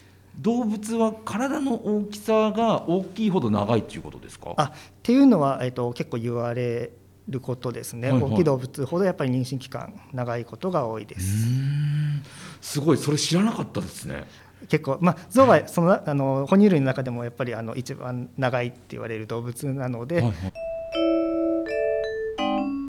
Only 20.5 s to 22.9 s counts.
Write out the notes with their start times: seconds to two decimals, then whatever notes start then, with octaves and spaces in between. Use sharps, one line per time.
20.55 E5
20.92 E4 C#5 D5 E5
21.66 A4 D5 E5
22.04 A4
22.38 G#3 C4 D#4 D5 F#5 G5
22.58 C#4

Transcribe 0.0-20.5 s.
動物は体の大きさが大きいほど長いっていうことですか？あっていうのは、えーと、結構言われることですね、はいはい、大きい動物ほどやっぱり妊娠期間長いことが多いです。すごい。それ知らなかったですね。結構、まあ、象はそのあの哺乳類の中でもやっぱりあの一番長いって言われる動物なので、はいはい、